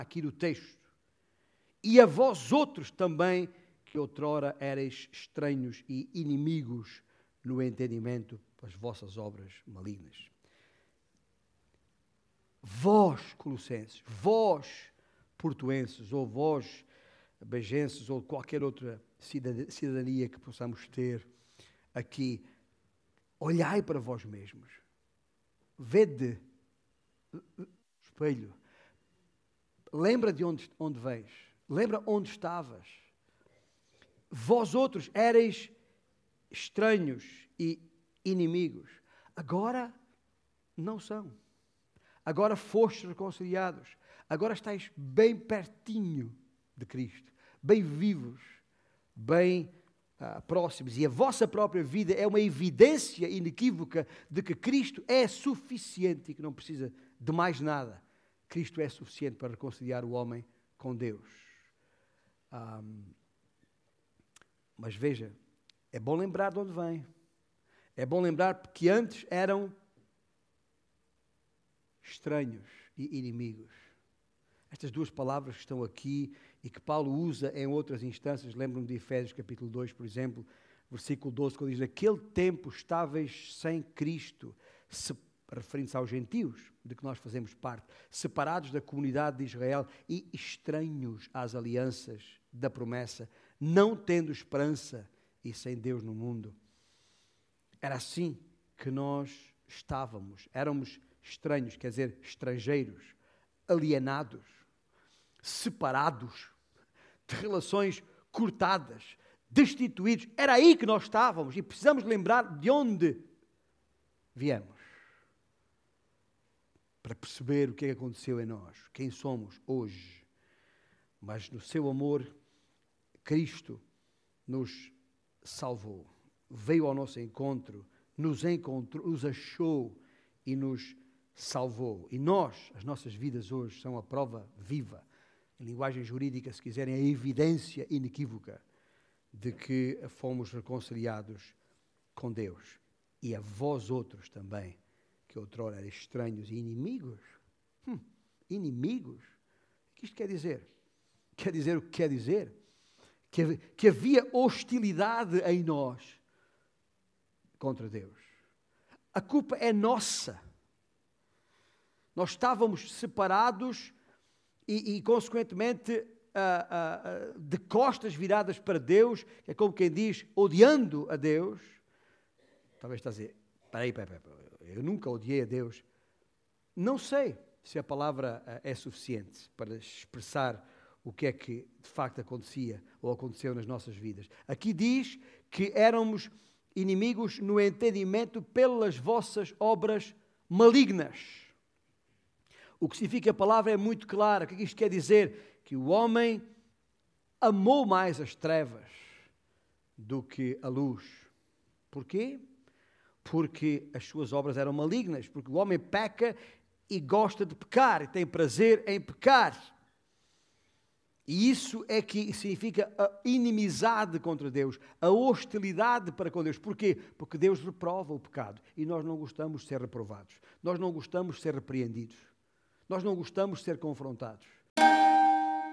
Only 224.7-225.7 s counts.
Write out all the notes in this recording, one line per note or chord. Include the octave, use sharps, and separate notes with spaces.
D#4 G5